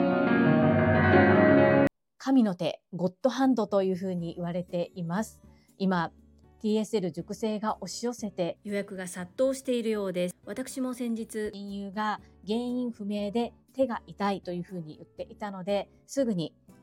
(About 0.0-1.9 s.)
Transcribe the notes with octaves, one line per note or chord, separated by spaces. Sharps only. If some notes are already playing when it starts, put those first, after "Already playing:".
Already playing: B2 F#3 C#4 F4
B2
A#3
D#3
G#1
G#1
G#2
F#4
G#3 C#4 F4
F#2
D#4
C#3
C#4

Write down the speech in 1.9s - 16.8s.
神の手、ゴッドハンドというふうに言われています。今、TSL 熟成が押し寄せて予約が殺到しているようです。私も先日、親友が原因不明で手が痛いというふうに言っていたので、すぐに